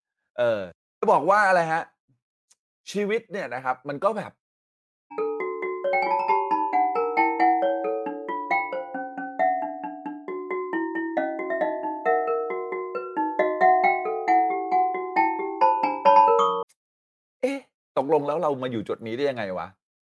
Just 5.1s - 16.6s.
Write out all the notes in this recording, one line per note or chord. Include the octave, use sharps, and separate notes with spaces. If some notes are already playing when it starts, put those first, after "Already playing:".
Already playing: D4 G#5 A#5
A4
F#4
F#4
C#5
G5
G#5
F4 A5
A#5
G4 A5 B5
D#4 A5 B5
D4 F#5 G#5
A#4 G#5 A#5
E4 G5 A5
E4 F#5 G#5
C#5
A4
D4
F4
F4 F5 G5
C5
C#4
C#4
D4 E5 F#5
D4
D4
D4
F#4
F#4
E4
E4
C#4 D#5 F5
F#4
E5
D#4 D#5 F5
D#4
A#4 E5 F#5
A#4
F#4
F#4
B4
D#4
F#4 D#5 F5
F#4 E5 F#5
F#4 F5 G5
A4
E4 F#5 G#5
G4
F#4 F#5 G#5
F#4
E4 G5 A5
G4
C5 A5 B5
D4 G#5 A#5
C#5 A5 B5
A5 B5
A#4
C#6 D#6